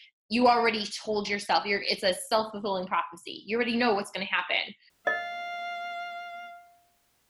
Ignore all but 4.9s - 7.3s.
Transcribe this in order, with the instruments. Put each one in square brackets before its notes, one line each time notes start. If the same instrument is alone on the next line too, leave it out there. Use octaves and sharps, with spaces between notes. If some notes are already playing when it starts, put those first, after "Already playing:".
[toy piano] D#5 [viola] F5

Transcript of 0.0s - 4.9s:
you already told yourself you're it's a self-fulfilling prophecy. You already know what's going to happen,